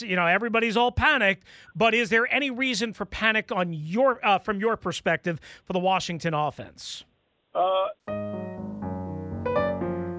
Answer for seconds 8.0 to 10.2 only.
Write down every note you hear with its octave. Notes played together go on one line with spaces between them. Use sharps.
G#2 D#5
F#3
G#1
F#2
D#3
F#1
B4
F#2 D5
F3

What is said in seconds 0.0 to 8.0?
you know everybody's all panicked, but is there any reason for panic on your uh, from your perspective for the Washington offense? Uh,